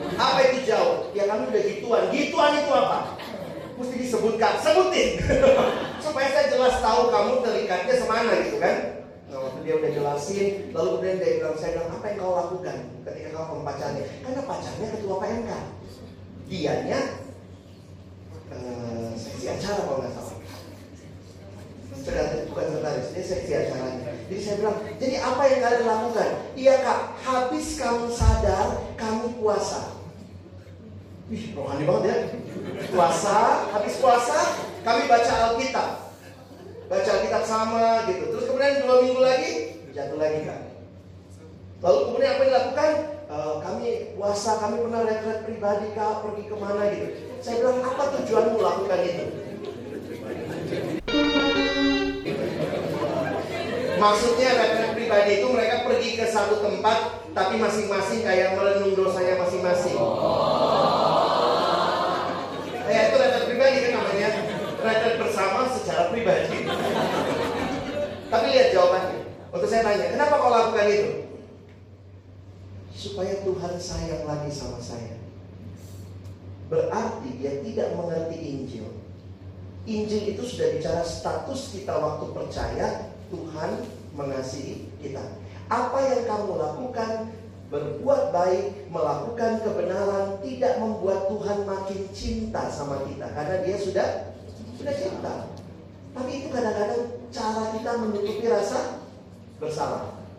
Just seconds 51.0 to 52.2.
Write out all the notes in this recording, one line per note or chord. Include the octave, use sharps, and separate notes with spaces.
A#4
D4
A#4
C#4
A#4
G4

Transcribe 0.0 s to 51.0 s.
Apa itu jauh? Ya kami udah gituan. Gituan itu apa? mesti disebutkan, sebutin supaya saya jelas tahu kamu terikatnya semana gitu kan. Nah, waktu dia udah jelasin, lalu kemudian dia bilang, saya bilang, apa yang kau lakukan ketika kau sama pacarnya? Karena pacarnya ketua PMK. Dianya uh, seksi acara kalau nggak salah. Sekretaris, bukan sekretaris, dia seksi acaranya. Jadi saya bilang, jadi apa yang kalian lakukan? Iya kak, habis kamu sadar, kamu puasa. Wih, rohani banget ya. Puasa, habis puasa kami baca Alkitab. Baca Alkitab sama gitu. Terus kemudian dua minggu lagi jatuh lagi kan. Lalu kemudian apa yang dilakukan? Uh, kami puasa, kami pernah retret pribadi kak, pergi ke mana gitu. Saya bilang apa tujuanmu lakukan itu?